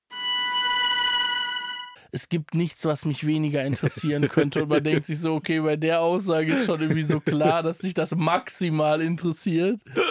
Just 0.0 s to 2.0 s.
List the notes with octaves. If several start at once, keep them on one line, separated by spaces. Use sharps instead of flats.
B5 F#6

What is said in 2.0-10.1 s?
es gibt nichts, was mich weniger interessieren könnte. Und man denkt sich so, okay, bei der Aussage ist schon irgendwie so klar, dass sich das maximal interessiert.